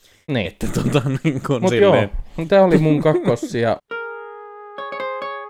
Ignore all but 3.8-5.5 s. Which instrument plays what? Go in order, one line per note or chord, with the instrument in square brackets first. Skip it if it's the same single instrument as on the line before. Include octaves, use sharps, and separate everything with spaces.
[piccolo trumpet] G#4 [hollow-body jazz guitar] A#4
[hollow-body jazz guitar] C#5
C#5
C5
C#5